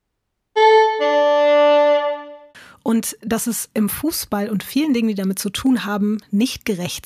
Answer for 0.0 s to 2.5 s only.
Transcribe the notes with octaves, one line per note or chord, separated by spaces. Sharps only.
A4
D4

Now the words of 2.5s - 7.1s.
Und dass es im Fußball und vielen Dingen, die damit zu tun haben, nicht gerecht